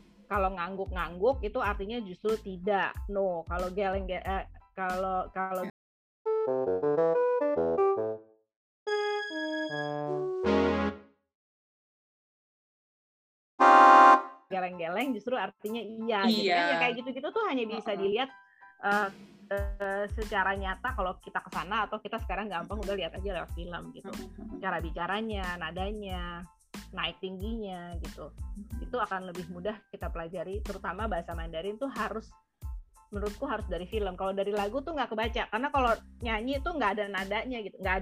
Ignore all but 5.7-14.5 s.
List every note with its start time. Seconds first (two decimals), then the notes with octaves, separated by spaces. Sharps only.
6.26 A4
6.47 C3
6.67 F#2
6.83 D3
6.97 E3
7.15 B4
7.41 D4
7.56 E2
7.78 G4
7.97 A2
8.87 G#4 G#6
9.31 D#4
9.70 D3
10.08 F#4
10.44 E2 G#3 C#4 A#4
13.60 C4 C#4 D#4 F4 G4